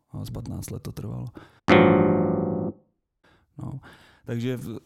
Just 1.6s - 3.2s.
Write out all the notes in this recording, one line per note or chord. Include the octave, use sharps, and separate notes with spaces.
A1 G2 F3 F#3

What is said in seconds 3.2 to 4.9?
No. Takže